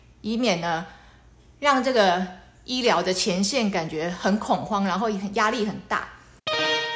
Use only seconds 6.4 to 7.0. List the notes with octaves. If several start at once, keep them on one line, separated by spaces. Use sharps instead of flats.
D#5
A#4
D#4
A#4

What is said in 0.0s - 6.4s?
以免呢让这个医疗的前线感觉很恐慌，然后很压力很大。